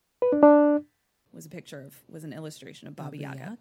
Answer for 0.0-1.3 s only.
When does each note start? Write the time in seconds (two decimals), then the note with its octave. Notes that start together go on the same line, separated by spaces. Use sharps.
0.22 B4
0.32 D4
0.43 D4